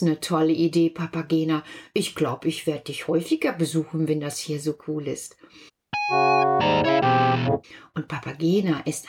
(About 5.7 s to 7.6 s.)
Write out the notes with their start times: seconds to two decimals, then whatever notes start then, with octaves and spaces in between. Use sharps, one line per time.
5.94 G#5
6.10 C#3 F#4
6.60 D#2 G#2 G3 A#5
6.84 C#3 E4 C#5 F5
7.02 B2 C4 G4 G#4 G5
7.43 F2 A2 C#3